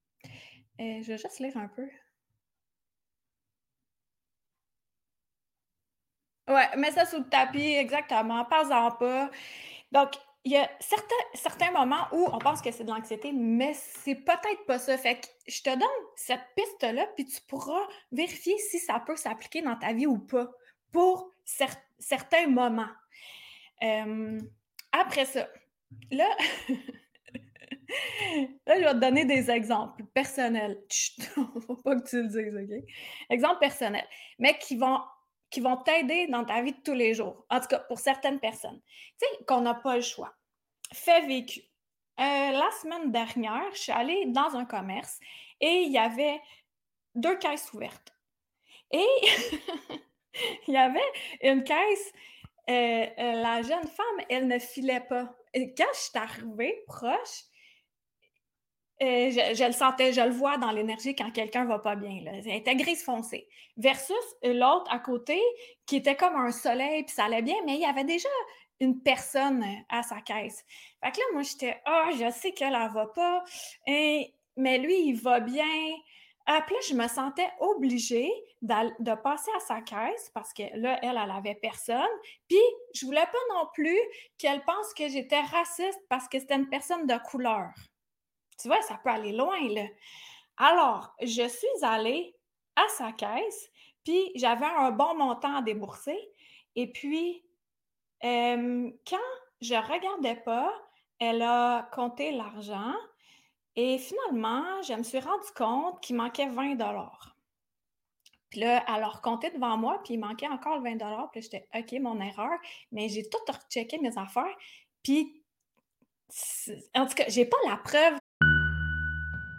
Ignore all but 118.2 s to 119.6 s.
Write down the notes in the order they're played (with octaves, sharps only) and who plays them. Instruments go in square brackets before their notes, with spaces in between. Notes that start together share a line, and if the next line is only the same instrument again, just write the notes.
[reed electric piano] D#2 F#6